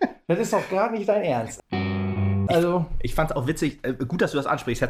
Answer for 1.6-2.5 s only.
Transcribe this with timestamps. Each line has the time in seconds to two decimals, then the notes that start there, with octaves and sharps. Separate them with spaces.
1.72 G2 F#4
2.16 G2